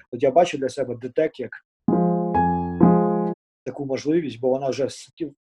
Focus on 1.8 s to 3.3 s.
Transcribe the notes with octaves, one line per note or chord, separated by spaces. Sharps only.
F3 G#3
F2 G#5
F3 G#3